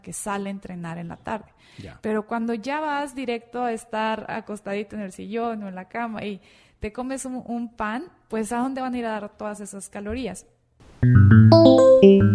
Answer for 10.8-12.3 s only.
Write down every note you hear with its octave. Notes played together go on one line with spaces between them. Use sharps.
B2
G2
A2
E4
C4
C5
G3
G#2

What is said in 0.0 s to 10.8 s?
que sale a entrenar en la tarde. Pero cuando ya vas directo a estar acostadito en el sillón o en la cama y te comes un, pan, pues ¿a dónde van a ir a dar todas esas calorías?